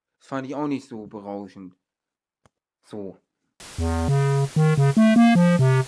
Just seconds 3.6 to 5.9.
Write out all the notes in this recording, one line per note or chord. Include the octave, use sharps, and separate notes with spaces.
E2
C#3
D#3
C#3
A3
A#3
F3
C3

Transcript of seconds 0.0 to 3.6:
Das fand ich auch nicht so berauschend. So.